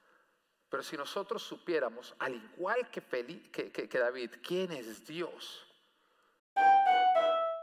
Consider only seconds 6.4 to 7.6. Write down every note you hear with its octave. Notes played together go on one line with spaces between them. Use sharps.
G5
F#5
E5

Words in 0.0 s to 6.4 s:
Pero si nosotros supiéramos, al igual que, que, David, quién es Dios,